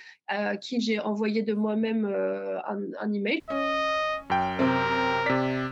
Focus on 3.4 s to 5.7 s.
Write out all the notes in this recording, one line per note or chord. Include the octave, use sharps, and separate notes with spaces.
C#4 D#5
F#2 G5
C3 C4 A#4
C3 D5 B6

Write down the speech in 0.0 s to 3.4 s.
à qui j'ai envoyé de moi-même euh, un, un, email.